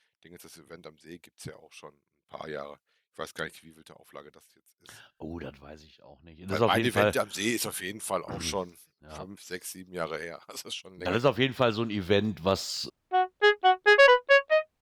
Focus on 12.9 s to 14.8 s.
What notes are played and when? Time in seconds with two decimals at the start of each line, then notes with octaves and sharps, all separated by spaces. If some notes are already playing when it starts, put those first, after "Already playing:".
13.13 F#4
13.43 G#4
13.64 F#4
13.86 G#4
13.98 C#5
14.07 B4
14.30 C#5
14.51 D#5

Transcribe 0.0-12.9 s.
Dinge. Das Event am See gibt es ja auch schon ein paar Jahre. Ich weiß gar nicht, wie vielte Auflage das jetzt ist. Oh, das weiß ich auch nicht. Das auf mein jeden Event Fall, am See ist auf jeden Fall auch schon Ja. fünf, sechs, sieben Jahre her. Das ist schon das ist auf jeden Fall so ein Event, was